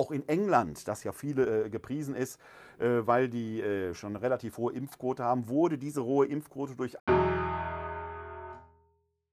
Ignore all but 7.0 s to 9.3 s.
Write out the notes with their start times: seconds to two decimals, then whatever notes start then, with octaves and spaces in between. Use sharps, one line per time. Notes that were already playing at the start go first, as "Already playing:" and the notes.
7.08 E2 B2 E3 F#3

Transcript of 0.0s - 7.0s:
Auch in England, das ja viele äh, gepriesen ist, äh, weil die äh, schon eine relativ hohe Impfquote haben, wurde diese hohe Impfquote durch